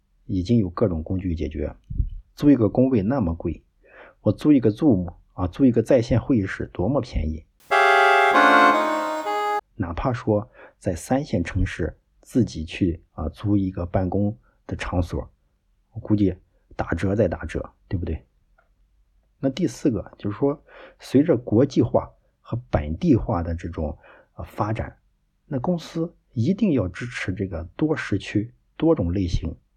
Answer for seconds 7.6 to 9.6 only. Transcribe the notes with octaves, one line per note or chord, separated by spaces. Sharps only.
G4 G#4 C#5 E5 F5
A3 C#4 D4 F4 C5 F#5
D#4
G#4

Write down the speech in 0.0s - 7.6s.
已经有各种工具解决。租一个工位那么贵，我租一个 Zoom 啊，租一个在线会议室多么便宜。